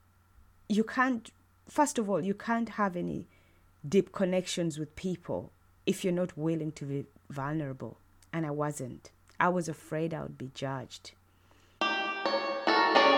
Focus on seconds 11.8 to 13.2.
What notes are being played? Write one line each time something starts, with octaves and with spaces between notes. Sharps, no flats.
G4
C#5
F#4 A4 A#4
C#4 G#4 D5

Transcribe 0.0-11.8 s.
you can't, first of all, you can't have any deep connections with people if you're not willing to be vulnerable. And I wasn't. I was afraid I would be judged.